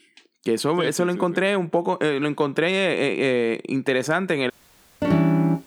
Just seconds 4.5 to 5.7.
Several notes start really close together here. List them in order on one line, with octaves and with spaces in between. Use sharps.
D4 C#4 G3 E3